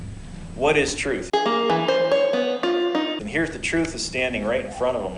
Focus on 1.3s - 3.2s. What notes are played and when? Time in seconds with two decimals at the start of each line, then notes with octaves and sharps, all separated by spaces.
1.33 G#4
1.46 A#3
1.70 E3
1.88 C5
2.12 C#5
2.33 B3
2.63 F4
2.95 D#4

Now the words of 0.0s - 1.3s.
what is truth?